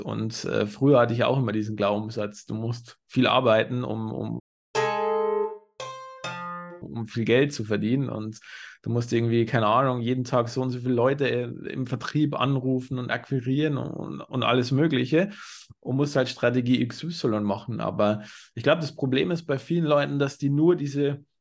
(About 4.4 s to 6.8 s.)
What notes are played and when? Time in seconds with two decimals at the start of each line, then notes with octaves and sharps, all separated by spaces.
4.75 G#3 G#4 A4
5.80 C5
6.24 F3